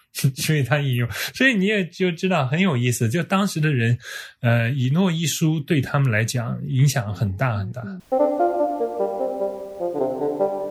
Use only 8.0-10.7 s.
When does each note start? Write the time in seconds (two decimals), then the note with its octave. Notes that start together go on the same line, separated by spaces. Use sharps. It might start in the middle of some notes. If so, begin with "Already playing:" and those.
8.12 C4
8.19 D4
8.39 F4
8.59 D4
8.80 A#3
8.99 G3
9.20 C4
9.40 G3
9.80 F3
9.94 D3
10.00 C3
10.20 D3
10.40 G3